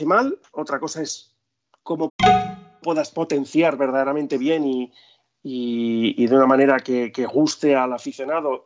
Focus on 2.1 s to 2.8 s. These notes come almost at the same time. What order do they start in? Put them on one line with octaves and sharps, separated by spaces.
C6 F#5 G#4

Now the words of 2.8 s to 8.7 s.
puedas potenciar verdaderamente bien y, y, y de una manera que, que, guste al aficionado